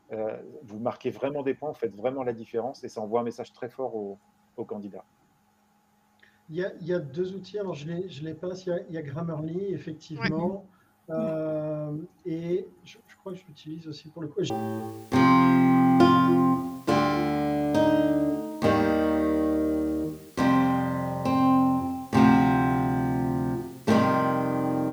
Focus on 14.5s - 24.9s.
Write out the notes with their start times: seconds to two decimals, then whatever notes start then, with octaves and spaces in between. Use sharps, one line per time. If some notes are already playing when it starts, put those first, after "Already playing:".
Already playing: A2 G4
15.12 F2 C3 F3
16.00 F4
16.87 D2 D3 G3 F4
17.74 D#4
18.62 D#2 D#3 G3
20.37 F2 C3 G3
21.25 C4
22.13 D2 C3 F3
23.87 F2 C3 D#3 G3 A3